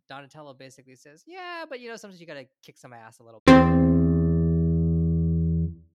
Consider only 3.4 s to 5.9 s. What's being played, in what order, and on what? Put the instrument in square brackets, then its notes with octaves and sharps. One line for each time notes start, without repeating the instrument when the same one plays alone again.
[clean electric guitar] E2 [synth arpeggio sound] C4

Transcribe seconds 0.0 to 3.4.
donatello basically says yeah but you know sometimes you gotta kick some ass a little